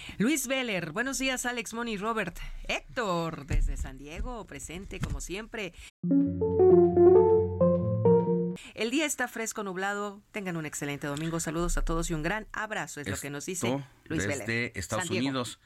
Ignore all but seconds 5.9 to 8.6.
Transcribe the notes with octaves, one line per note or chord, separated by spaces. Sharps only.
F3
C#4
F#2
A4
F#2
F#4
F3 F4
F#2 F4
F#4
F#2 A4
F#2
F3 C5
A2
F3 A#4
F3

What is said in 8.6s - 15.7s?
El día está fresco, nublado. Tengan un excelente domingo. Saludos a todos y un gran abrazo, es lo que nos dice Luis desde Veller. Estados San Diego. Unidos.